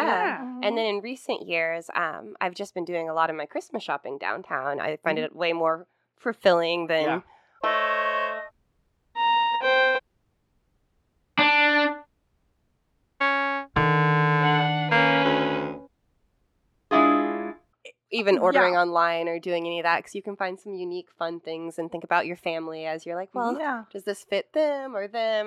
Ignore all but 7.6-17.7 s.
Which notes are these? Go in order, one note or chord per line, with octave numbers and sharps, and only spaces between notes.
A3 C5 C#5 D#5
A#5
C5 G5
D4
C#4
D3 D#3
D4 F#5
A#3 C#4 B4
D2
G#3 D4 E4 F4 G#4